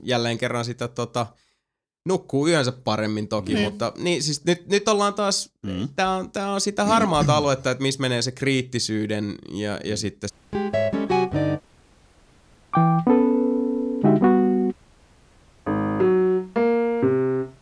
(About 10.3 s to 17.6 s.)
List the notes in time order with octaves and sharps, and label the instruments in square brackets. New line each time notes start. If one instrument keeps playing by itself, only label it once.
[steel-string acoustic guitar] G#3 G4
G#2 C#5 E5
G3 G#3 C#4 A4
C3 F#3 F#4 G4 F#5 G#5
G2 D3 D#4 D5
[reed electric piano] E3 G5 D6
B3 C#4 A4 B4
D3 G#3 D#4 F#4 G4 E5
G3 B3 F#4
[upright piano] G#1
F#3
A#3
C3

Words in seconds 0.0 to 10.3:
jälleen kerran sitä tota, nukkuu yönsä paremmin toki, Niin. mutta niin, siis nyt, nyt ollaan taas, Mm. tää on, tää on sitä harmaata aluetta, että missä menee se kriittisyyden ja, ja sitten